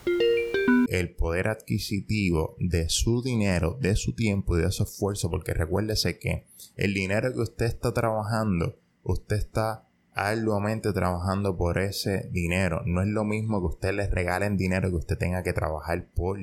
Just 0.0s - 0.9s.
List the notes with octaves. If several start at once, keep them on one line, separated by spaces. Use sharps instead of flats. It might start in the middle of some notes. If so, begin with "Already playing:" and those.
F4
A#4
D7
G4
B3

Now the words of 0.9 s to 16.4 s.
el poder adquisitivo de su dinero, de su tiempo y de su esfuerzo, porque recuérdese que el dinero que usted está trabajando, usted está arduamente trabajando por ese dinero. No es lo mismo que usted le regalen dinero que usted tenga que trabajar por